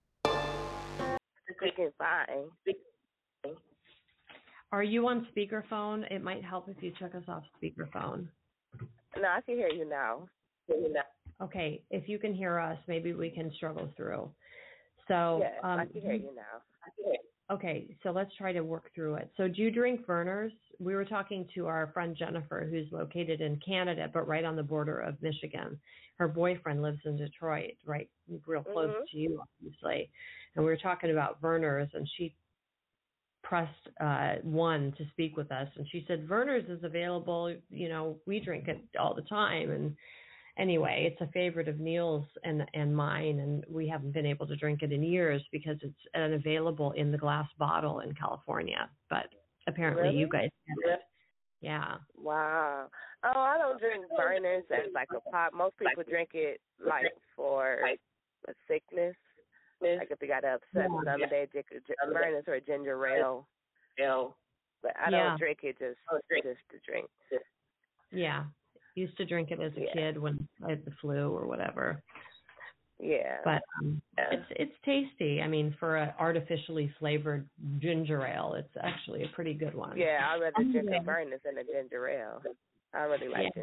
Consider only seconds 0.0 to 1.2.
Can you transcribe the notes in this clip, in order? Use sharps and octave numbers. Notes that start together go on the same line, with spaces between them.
G1 A4 D5 G#5 A5 C6
C4 F4 C#5 C#6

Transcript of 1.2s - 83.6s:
speaking fine. Are you on speakerphone? It might help if you took us off speakerphone. No, I can hear you now. Okay, if you can hear us, maybe we can struggle through. So, yes, um, I can hear you now. okay, so let's try to work through it. So do you drink Vernors? We were talking to our friend Jennifer, who's located in Canada, but right on the border of Michigan. Her boyfriend lives in Detroit, right, real close Mhm. to you, obviously. And we were talking about Vernors, and she pressed uh, one to speak with us, and she said Vernors is available. You know, we drink it all the time, and anyway, it's a favorite of Neil's and and mine, and we haven't been able to drink it in years because it's unavailable in the glass bottle in California. But apparently, you guys get it. Yeah. Wow. Oh, I don't drink Vernors as like a pop. Most people drink it like for a sickness. Like if they got an upset Yeah. stomach, they drink a Vernors or a ginger ale. ale. But I don't drink it just just to drink. Yeah. Used to drink it as a Yeah. kid when I had the flu or whatever. Yeah. But um, it's it's tasty. I mean, for a artificially flavored ginger ale, it's actually a pretty good one. yeah, I'd rather drink Yeah. a Vernors than a ginger ale. I really like Yeah.